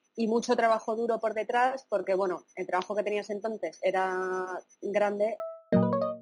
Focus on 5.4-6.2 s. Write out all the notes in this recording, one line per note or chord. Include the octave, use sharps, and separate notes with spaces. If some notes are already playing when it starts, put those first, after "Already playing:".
Already playing: E5
A#2 F#3 A#3 D#5
B4
C#5
D#5